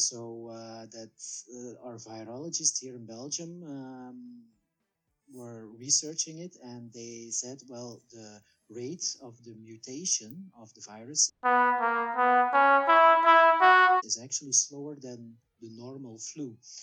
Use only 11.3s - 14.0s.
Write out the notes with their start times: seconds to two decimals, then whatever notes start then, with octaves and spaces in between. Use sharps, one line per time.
11.44 B3
11.80 A#3
12.16 B3
12.53 C#4
12.88 E4
13.25 E4
13.61 F#4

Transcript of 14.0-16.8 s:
is actually slower than the normal flu.